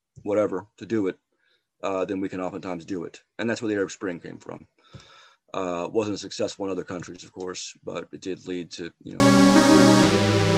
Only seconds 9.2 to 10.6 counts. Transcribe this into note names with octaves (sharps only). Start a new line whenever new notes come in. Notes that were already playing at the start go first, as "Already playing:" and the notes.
Already playing: B2 G3 C#4 C#5
D#4
G#2 E3 G3